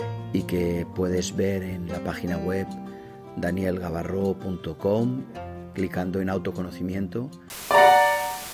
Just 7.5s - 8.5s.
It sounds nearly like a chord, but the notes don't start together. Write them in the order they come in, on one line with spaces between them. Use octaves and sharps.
D5 A#5 F#5